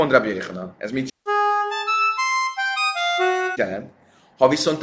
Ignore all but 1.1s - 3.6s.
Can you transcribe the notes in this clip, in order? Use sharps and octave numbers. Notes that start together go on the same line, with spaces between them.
G#4
A5
E6
C6
G5
D#6
F5
F#4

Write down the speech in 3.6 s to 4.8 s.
jelent? Ha viszont